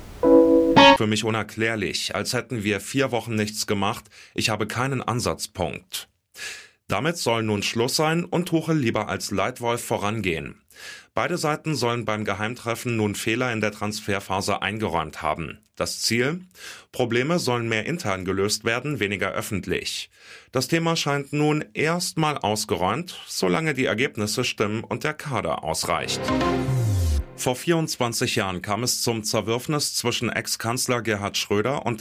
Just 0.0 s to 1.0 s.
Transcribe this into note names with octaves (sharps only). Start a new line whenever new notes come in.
C#4 E4 B4
C#4 A5 A#5 C#6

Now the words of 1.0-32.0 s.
für mich unerklärlich, als hätten wir vier Wochen nichts gemacht. Ich habe keinen Ansatzpunkt. Damit soll nun Schluss sein und Tuchel lieber als Leitwolf vorangehen. Beide Seiten sollen beim Geheimtreffen nun Fehler in der Transferphase eingeräumt haben. Das Ziel? Probleme sollen mehr intern gelöst werden, weniger öffentlich. Das Thema scheint nun erstmal ausgeräumt, solange die Ergebnisse stimmen und der Kader ausreicht. Vor 24 Jahren kam es zum Zerwürfnis zwischen Ex-Kanzler Gerhard Schröder und